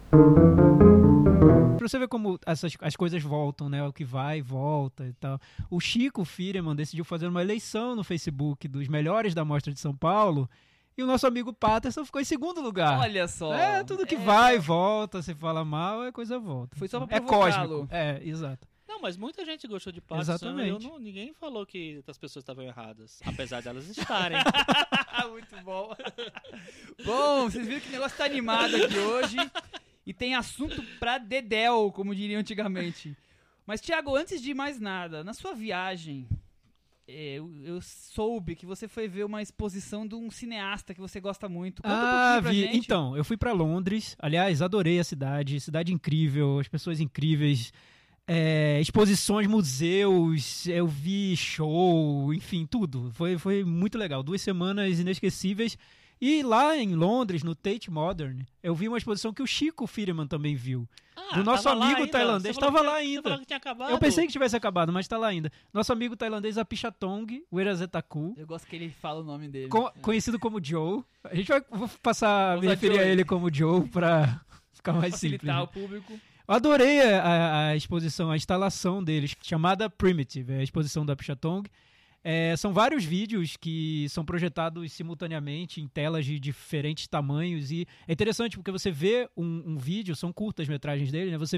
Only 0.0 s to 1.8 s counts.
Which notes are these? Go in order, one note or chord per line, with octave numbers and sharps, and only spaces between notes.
D3 D#3
F2 E3
D3 F3
F2 G#3
D3
E2 G3
D#3
B2 E3